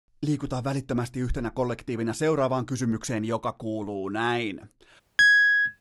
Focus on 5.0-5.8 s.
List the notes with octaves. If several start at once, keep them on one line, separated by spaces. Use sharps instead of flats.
G#6